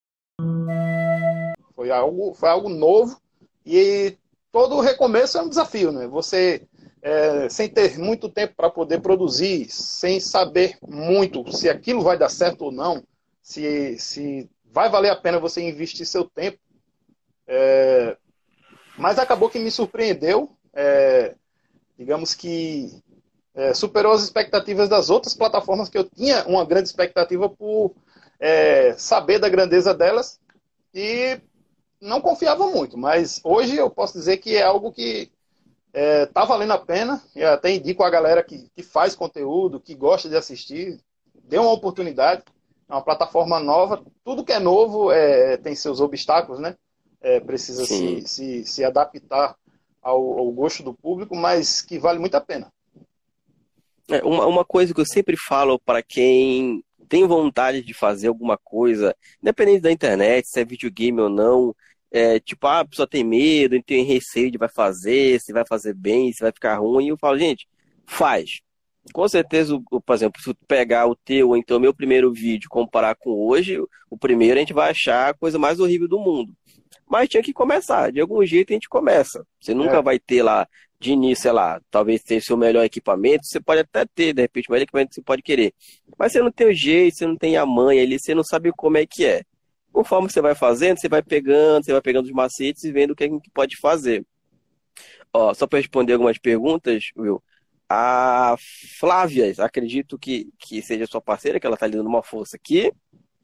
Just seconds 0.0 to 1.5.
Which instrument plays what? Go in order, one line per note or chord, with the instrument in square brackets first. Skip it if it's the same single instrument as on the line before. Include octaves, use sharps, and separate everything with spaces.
[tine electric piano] E3
[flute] E5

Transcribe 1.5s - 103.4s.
Foi algo, foi algo novo, e todo recomeço é um desafio, né? Você, é, sem ter muito tempo para poder produzir, sem saber muito se aquilo vai dar certo ou não, se, se vai valer a pena você investir seu tempo, é, mas acabou que me surpreendeu. É, digamos que é, superou as expectativas das outras plataformas que eu tinha uma grande expectativa por é, saber da grandeza delas e não confiava muito. Mas hoje eu posso dizer que é algo que está é, valendo a pena. E até indico a galera que, que faz conteúdo, que gosta de assistir, dê uma oportunidade. É uma plataforma nova. Tudo que é novo é, tem seus obstáculos, né? É, precisa se, se, se, adaptar ao, ao, gosto do público, mas que vale muito a pena. É, uma, uma coisa que eu sempre falo para quem tem vontade de fazer alguma coisa, independente da internet, se é videogame ou não, é, tipo, ah, a pessoa tem medo, tem receio de vai fazer, se vai fazer bem, se vai ficar ruim, eu falo, gente, faz. Com certeza, por exemplo, se tu pegar o teu, ou então o meu primeiro vídeo, comparar com hoje, o primeiro a gente vai achar a coisa mais horrível do mundo. Mas tinha que começar. De algum jeito a gente começa. Você nunca é. vai ter lá, de início, sei lá, talvez tenha seu melhor equipamento. Você pode até ter, de repente, o melhor equipamento que você pode querer. Mas você não tem o jeito, você não tem a mãe ali, você não sabe como é que é. Conforme você vai fazendo, você vai pegando, você vai pegando os macetes e vendo o que, é que pode fazer. Ó, só para responder algumas perguntas, Will. A Flávia, acredito que, que seja sua parceira, que ela está lhe dando uma força aqui.